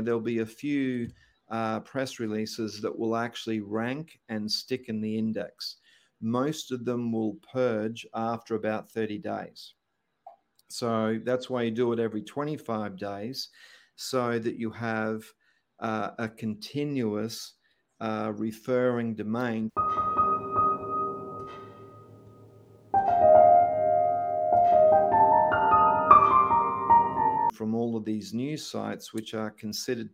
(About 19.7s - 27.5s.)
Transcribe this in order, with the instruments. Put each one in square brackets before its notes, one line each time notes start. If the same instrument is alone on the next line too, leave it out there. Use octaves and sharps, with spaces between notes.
[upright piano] D#6
D#6
D#6
D#6
G5
F5
D#5
F5
F5
D#5
G5
A5
A#5
F6
D#6
D6
C6
A#5
A#5
A5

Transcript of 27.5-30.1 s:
from all of these news sites, which are considered